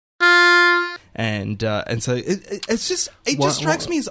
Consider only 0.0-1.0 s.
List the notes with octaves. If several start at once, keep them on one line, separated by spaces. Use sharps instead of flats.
F4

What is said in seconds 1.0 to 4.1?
and uh, and so it, it- it's just it Why- just strikes why- me as